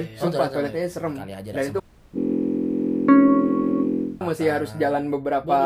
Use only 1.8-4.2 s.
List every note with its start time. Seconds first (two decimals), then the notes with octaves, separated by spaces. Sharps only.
2.15 F1
3.08 C#4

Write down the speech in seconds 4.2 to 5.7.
masih harus jalan beberapa